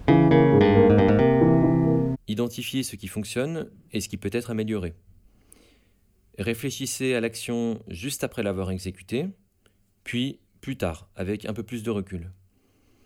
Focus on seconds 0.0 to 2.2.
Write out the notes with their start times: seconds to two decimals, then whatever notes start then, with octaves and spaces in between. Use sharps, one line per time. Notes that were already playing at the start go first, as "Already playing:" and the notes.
0.08 C#3 E3
0.30 C#3 A#3
0.52 G#2
0.61 G2
0.75 A#3
0.90 G#2
0.97 G2 A#3
1.08 G#2
1.19 C3 A#3
1.41 E3
1.63 E3
1.85 A#3